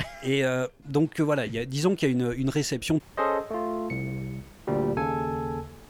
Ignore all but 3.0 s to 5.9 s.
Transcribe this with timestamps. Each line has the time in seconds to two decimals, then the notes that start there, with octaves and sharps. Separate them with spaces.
3.17 C#4 G#4 A4 C5 D#5
3.51 A3 F4
3.90 C2 C#7
4.67 D2 A#2 G3
4.97 D#2 C#3 A4 G#5